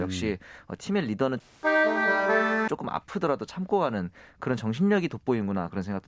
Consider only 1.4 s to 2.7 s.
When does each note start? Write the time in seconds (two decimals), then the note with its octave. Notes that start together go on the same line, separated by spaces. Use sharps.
1.64 D#4 G4
1.85 A3
1.95 G4
2.06 G3
2.28 A3 A4